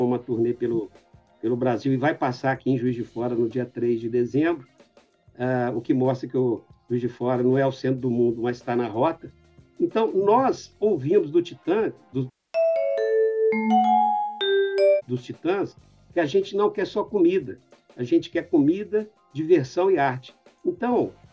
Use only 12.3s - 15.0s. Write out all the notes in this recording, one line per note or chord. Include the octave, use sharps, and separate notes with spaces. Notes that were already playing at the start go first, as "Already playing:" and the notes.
E5
C#5
A4
A3
F#5
G#5
G4
D5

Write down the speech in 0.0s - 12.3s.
uma turnê pelo, pelo Brasil e vai passar aqui em Juiz de Fora no dia 3 de dezembro, uh, o que mostra que o Juiz de Fora não é o centro do mundo, mas está na rota. Então, nós ouvimos do Titã, do,